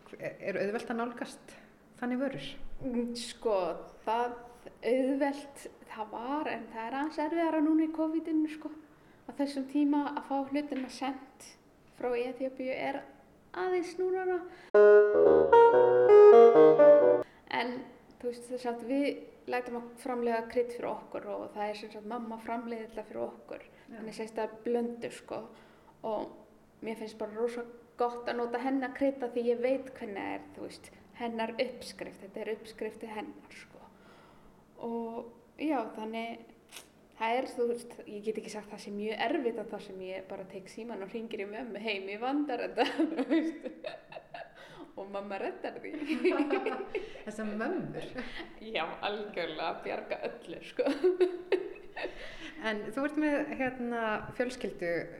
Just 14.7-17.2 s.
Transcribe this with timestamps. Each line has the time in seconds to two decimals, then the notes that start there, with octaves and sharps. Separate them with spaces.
14.74 G#3
15.13 E2
15.25 D#2
15.52 A#4
15.73 B2
16.09 G#4
16.32 A#3
16.55 D#3
16.78 D4
17.01 B2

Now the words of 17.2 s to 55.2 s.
En þú veist þess að við lætum að framlega krydd fyrir okkur og það er sem sagt mamma framleiði þetta fyrir okkur. Þannig sést það blöndu sko. Og mér finnst bara rosa gott að nota hennar krydda því ég veit hvernig það er þú veist hennar uppskrift, þetta er uppskrifti hennar sko og já þannig það er þú veist, ég get ekki sagt það sem mjög erfitt að það sem ég bara tek síman og ringir í mömmu heim í vandar þetta og mamma reddar því. Þessar mömmur? Já, algjörlega að bjarga öllu sko. En þú ert með hérna fjölskyldu